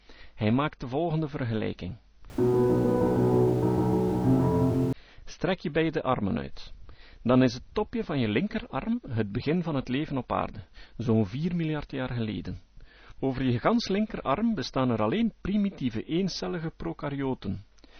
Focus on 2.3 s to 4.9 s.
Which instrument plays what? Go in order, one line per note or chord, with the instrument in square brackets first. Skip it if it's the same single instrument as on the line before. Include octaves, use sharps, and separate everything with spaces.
[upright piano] B2
B3
B1
B3
B1
B2
B1
B1
B1
B1
B1
B1
C3
F2
C3
C3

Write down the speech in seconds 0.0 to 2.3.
Hij maakt de volgende vergelijking.